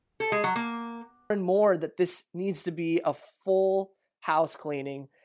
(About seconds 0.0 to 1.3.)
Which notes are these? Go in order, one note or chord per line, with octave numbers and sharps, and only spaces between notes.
A4
G#3
F#3
A#3